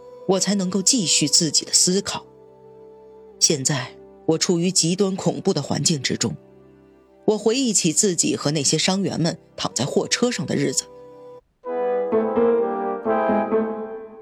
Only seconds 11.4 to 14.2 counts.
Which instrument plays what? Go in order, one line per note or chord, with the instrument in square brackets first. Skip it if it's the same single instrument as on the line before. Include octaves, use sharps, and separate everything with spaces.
[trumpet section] G3 B3 E4 G#4 B4
[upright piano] A3 [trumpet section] E4 G#4 C5 E5 G5
[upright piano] A#3
[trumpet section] G3 A#3 D4 G4
[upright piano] A3 [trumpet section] E4 G#4 C5 E5 G5
[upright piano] G#3
A3